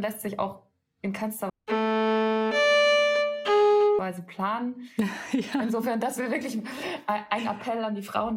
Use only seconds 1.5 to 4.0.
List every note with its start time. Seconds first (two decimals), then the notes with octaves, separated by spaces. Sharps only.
1.68 A3
2.53 D5
3.45 G#4